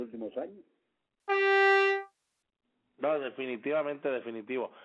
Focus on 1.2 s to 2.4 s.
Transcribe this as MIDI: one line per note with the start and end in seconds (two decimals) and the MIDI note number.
1.30 1.97 67